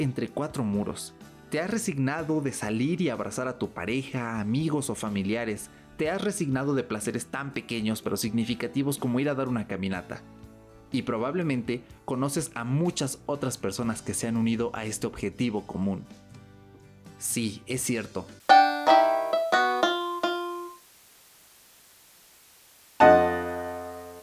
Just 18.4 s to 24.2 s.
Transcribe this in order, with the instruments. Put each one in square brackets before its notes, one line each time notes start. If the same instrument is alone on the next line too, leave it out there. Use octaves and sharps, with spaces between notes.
[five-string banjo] D4 F#5 G5
D#3 E4 G4 E5
E5
B3 F#4
F4
F4
[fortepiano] F2 D#5 F#5 A5